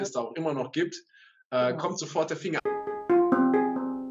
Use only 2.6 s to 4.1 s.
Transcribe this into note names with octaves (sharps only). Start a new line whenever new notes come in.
G#4
G#4
F4
C4
G#4
C4